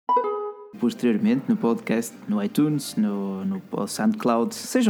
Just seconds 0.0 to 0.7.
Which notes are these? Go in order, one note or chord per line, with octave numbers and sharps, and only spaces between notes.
B5
B4
G#4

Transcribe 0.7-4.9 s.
posteriormente no podcast, no iTunes, no, no SoundCloud, seja